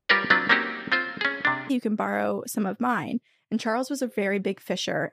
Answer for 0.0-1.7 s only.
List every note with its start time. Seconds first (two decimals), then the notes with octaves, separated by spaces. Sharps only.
0.09 G3 F4 G4 A#4 B4 C#5
0.30 F#3 C4 D4 F4 B4
0.49 A#3 C4 C#4 D#4 F#4 G4
0.92 C4 F4 C5
1.21 C#4 G#4
1.45 C3 D4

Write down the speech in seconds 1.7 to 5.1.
You can borrow some of mine. And Charles was a very big fisher.